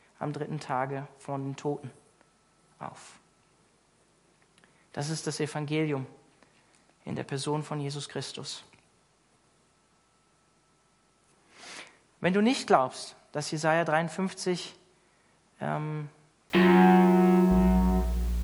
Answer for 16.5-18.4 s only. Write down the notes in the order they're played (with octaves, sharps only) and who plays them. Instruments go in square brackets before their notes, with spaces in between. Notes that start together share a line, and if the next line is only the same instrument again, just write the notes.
[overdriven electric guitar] F#2 [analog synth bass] F4
[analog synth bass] A#1